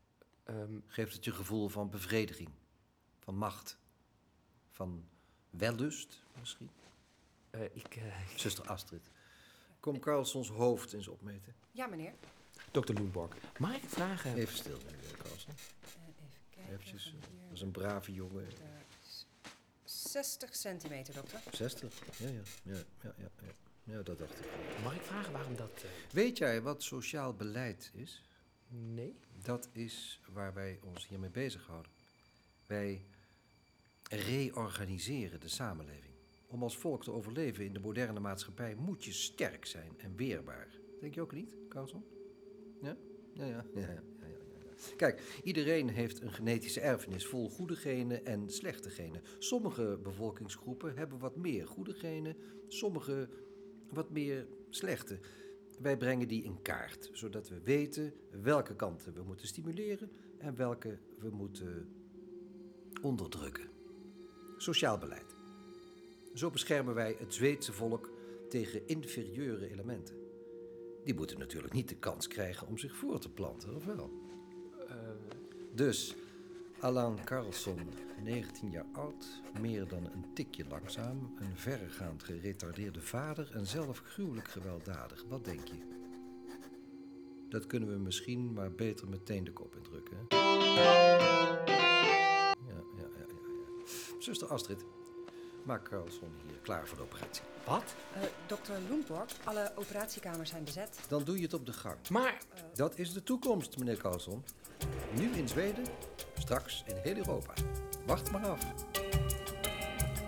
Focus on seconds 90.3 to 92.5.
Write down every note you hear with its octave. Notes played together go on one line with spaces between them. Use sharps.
G3 E4
E4
F3
G4
F4
E3 E4
G4
F4
A4
G4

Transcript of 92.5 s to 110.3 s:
Ja, ja, ja, ja, ja. Zuster Astrid, maak Carlson hier klaar voor de operatie. Wat? Eh, dokter Lundborg, alle operatiekamers zijn bezet. Dan doe je het op de gang. Maar Dat is de toekomst, meneer Carlson. Nu in Zweden, straks in heel Europa. Wacht maar af.